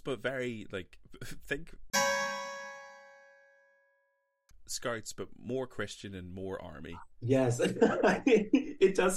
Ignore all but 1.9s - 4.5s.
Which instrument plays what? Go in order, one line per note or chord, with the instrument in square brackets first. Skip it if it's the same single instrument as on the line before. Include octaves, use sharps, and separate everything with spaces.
[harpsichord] C#5 G5 G#5 A#5 B5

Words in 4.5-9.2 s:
scouts, but more Christian and more army. Yes, it does